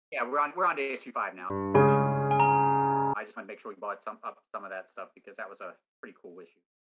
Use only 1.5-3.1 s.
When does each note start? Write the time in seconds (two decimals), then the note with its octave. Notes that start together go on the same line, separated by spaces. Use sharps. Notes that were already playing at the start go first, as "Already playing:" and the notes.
Already playing: G2
1.74 C#3 G#3 C#4 G#4 G#5
2.31 G#5
2.40 A#5